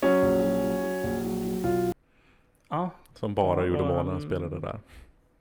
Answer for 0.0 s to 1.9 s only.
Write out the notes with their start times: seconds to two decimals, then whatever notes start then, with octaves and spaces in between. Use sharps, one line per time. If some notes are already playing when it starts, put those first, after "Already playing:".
0.03 F#3 C#4
0.23 A#1
0.43 F#3
0.64 F#3
0.84 F#3
1.04 A#1
1.24 F#3
1.44 F#3
1.64 B1 F4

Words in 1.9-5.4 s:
Ja, Som bara Ja, gjorde och mål när han spelade där.